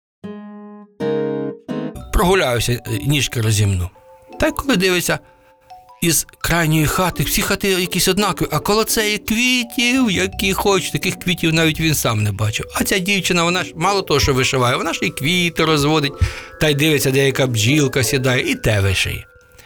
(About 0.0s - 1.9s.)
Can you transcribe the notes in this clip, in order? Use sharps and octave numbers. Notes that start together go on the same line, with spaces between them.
G#3
C#3 G#3 C#4 D#4 A#4
D#3 G#3 A3 B3 C4 D#4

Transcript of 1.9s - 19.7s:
прогуляюся, ніжки розімну. Та й коли дивиться, із крайньої хати, всі хати якісь однакові, а коло цієї квітів, які хочуть, таких квітів навіть він сам не бачив. А ця дівчина, вона ж мало того, що вишиває, вона ж і квіти розводить, та й дивиться, де яка бджілка сідає, і те вишиє.